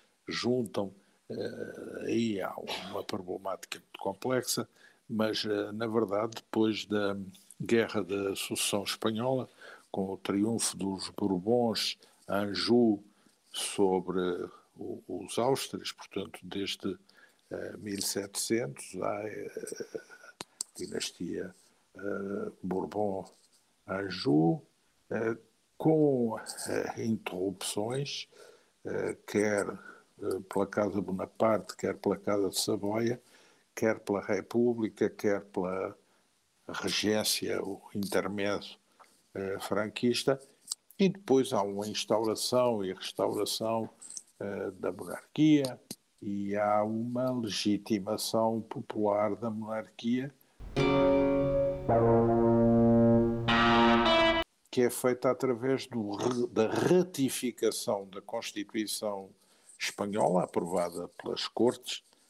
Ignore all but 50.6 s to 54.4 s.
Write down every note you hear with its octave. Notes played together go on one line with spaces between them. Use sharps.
C#3 F#3 D6
A#2
A#2
E4